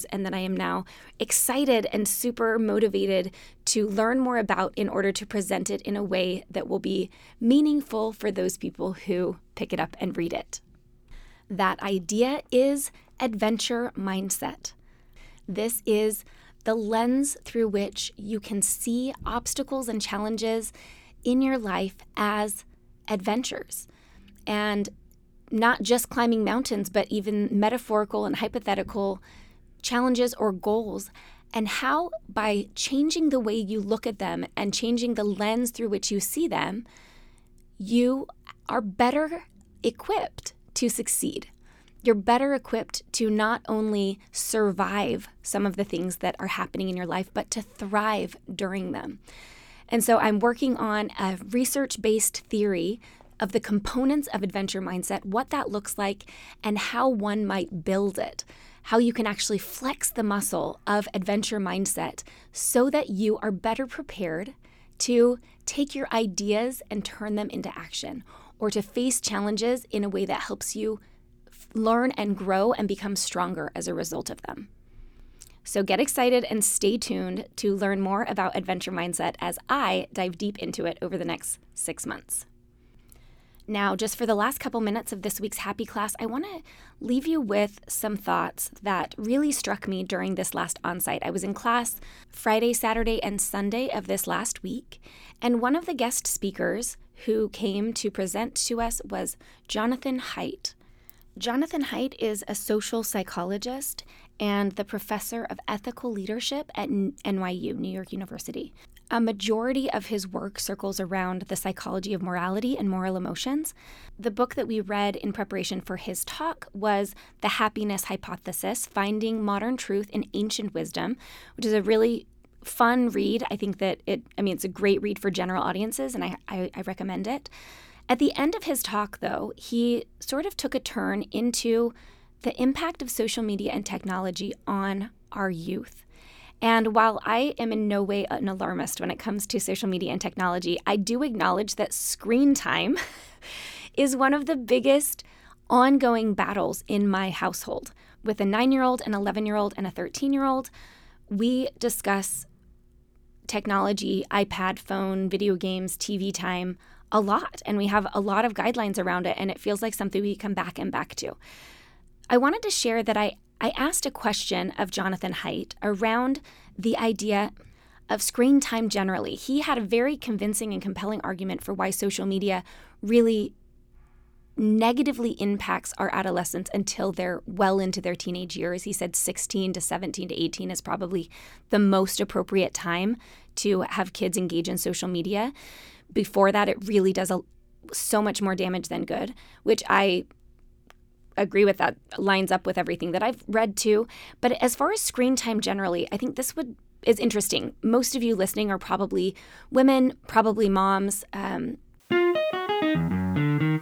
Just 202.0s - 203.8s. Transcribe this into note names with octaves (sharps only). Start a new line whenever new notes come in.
F4
D#5
F#4
G#4
D#4
E2
F#2
D3
D#3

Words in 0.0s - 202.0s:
and that I am now excited and super motivated to learn more about in order to present it in a way that will be meaningful for those people who pick it up and read it. That idea is adventure mindset. This is the lens through which you can see obstacles and challenges in your life as adventures. And not just climbing mountains, but even metaphorical and hypothetical challenges or goals. And how, by changing the way you look at them and changing the lens through which you see them, you are better equipped to succeed you're better equipped to not only survive some of the things that are happening in your life, but to thrive during them. And so I'm working on a research based theory of the components of adventure mindset, what that looks like, and how one might build it. How you can actually flex the muscle of adventure mindset so that you are better prepared to take your ideas and turn them into action or to face challenges in a way that helps you learn and grow and become stronger as a result of them. So get excited and stay tuned to learn more about adventure mindset as I dive deep into it over the next six months. Now, just for the last couple minutes of this week's Happy Class, I want to leave you with some thoughts that really struck me during this last onsite. I was in class Friday, Saturday, and Sunday of this last week, and one of the guest speakers who came to present to us was Jonathan Haidt. Jonathan Haidt is a social psychologist and the professor of ethical leadership at NYU, New York University. A majority of his work circles around the psychology of morality and moral emotions. The book that we read in preparation for his talk was The Happiness Hypothesis Finding Modern Truth in Ancient Wisdom, which is a really fun read. I think that it, I mean, it's a great read for general audiences, and I, I, I recommend it. At the end of his talk, though, he sort of took a turn into the impact of social media and technology on our youth. And while I am in no way an alarmist when it comes to social media and technology, I do acknowledge that screen time is one of the biggest ongoing battles in my household. With a nine year old, an 11 year old, and a 13 year old, we discuss technology, iPad, phone, video games, TV time a lot and we have a lot of guidelines around it and it feels like something we come back and back to. I wanted to share that I, I asked a question of Jonathan Haidt around the idea of screen time generally. He had a very convincing and compelling argument for why social media really negatively impacts our adolescents until they're well into their teenage years. He said 16 to 17 to 18 is probably the most appropriate time to have kids engage in social media before that, it really does a, so much more damage than good, which I agree with that lines up with everything that I've read too. But as far as screen time generally, I think this would is interesting. Most of you listening are probably women, probably moms, um,